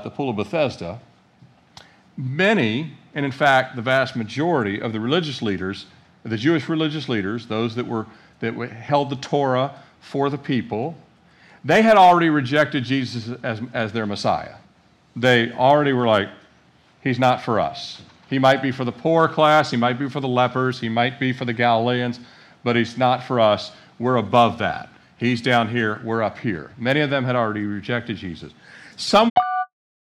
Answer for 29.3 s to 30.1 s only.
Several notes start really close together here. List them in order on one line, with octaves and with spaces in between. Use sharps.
F#5 D6 F#6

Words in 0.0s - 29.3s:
the Pool of Bethesda, many, and in fact, the vast majority of the religious leaders the Jewish religious leaders, those that, were, that held the Torah for the people, they had already rejected Jesus as, as their Messiah. They already were like, He's not for us. He might be for the poor class, He might be for the lepers, He might be for the Galileans, but He's not for us. We're above that. He's down here, we're up here. Many of them had already rejected Jesus. Some